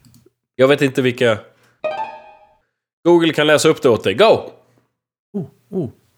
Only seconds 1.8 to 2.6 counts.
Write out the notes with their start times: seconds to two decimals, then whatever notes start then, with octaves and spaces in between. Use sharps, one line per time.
1.84 D#5
1.91 G5
1.97 A5
2.04 G#5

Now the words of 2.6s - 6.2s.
Google kan läsa upp det åt dig. Go! Oh, oh.